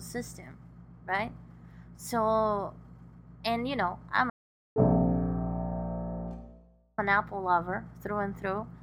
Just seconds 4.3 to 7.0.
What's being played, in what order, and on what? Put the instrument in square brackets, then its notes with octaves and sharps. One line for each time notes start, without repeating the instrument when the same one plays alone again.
[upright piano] A#1 C3 A4